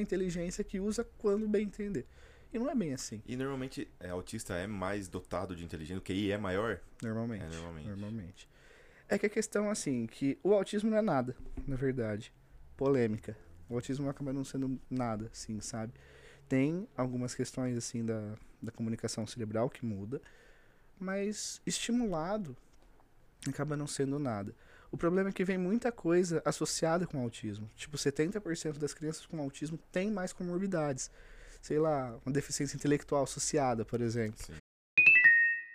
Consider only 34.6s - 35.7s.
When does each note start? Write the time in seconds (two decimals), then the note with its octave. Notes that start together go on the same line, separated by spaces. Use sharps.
34.98 D#7
35.06 E7
35.15 B6
35.24 A#6